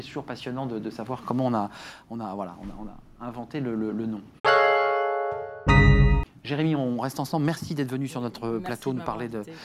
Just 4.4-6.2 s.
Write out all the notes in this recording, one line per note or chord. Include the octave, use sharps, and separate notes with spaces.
G#4 A4 C#5 D#5 F5 F#6
G1 C2 C#3 A#5 D#6 B6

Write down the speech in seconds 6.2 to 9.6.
Jérémy, on reste ensemble. Merci d'être venu sur notre merci plateau nous parler de